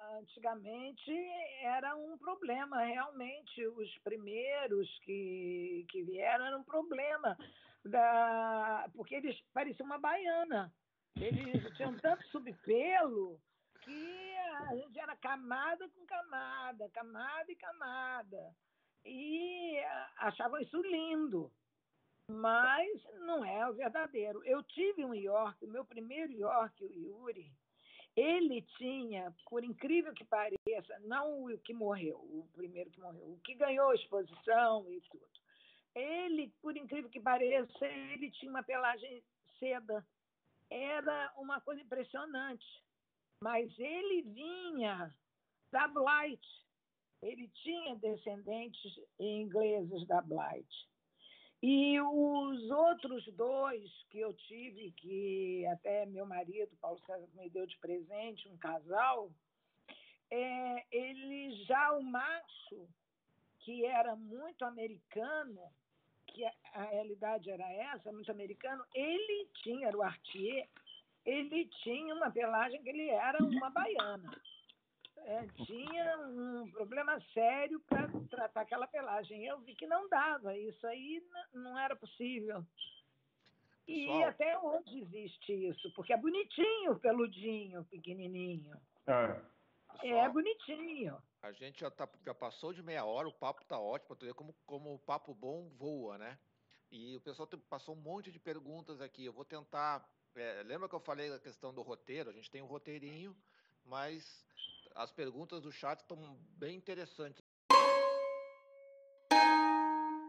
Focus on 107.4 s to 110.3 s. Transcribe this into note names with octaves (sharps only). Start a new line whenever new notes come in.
C#5 C6
D#4 G#5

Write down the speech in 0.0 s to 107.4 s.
ah, antigamente era um problema, realmente os primeiros que, que vieram era um problema da porque eles pareciam uma baiana. Eles tinham tanto subpelo que a gente era camada com camada, camada e camada. E achavam isso lindo. Mas não é o verdadeiro. Eu tive um York, o meu primeiro York, o Yuri, ele tinha, por incrível que pareça, não o que morreu, o primeiro que morreu, o que ganhou exposição e tudo. Ele, por incrível que pareça, ele tinha uma pelagem seda era uma coisa impressionante. Mas ele vinha da Blight. Ele tinha descendentes ingleses da Blight. E os outros dois que eu tive, que até meu marido, Paulo César, me deu de presente, um casal, é, ele já o macho, que era muito americano, que a realidade era essa, muito americano, ele tinha, era o Artier, ele tinha uma pelagem que ele era uma baiana. É, tinha um problema sério para tratar aquela pelagem. Eu vi que não dava, isso aí não era possível. E Pessoal, até hoje existe isso, porque é bonitinho, peludinho, pequenininho. É, Pessoal, é bonitinho. A gente já, tá, já passou de meia hora, o papo tá ótimo, tu ver como, como o papo bom voa, né? E o pessoal passou um monte de perguntas aqui. Eu vou tentar. É, lembra que eu falei da questão do roteiro? A gente tem um roteirinho, mas as perguntas do chat estão bem interessantes